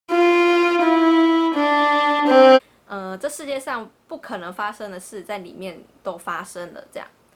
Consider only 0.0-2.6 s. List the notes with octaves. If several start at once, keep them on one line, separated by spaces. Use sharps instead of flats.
F4
E4
D4
C4